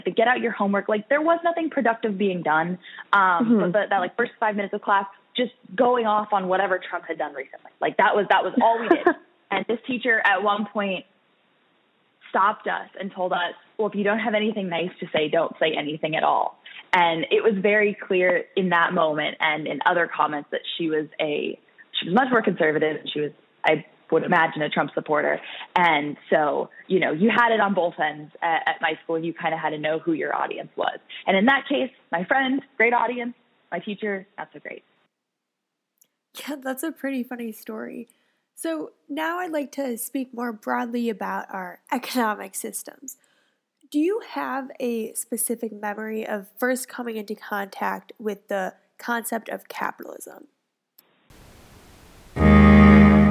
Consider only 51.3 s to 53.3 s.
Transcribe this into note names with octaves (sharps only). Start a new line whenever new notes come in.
D#2 G#3